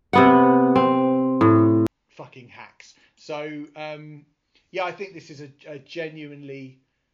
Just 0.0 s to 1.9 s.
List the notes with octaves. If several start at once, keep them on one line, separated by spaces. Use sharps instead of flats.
C3 B3 F#5
C4
A2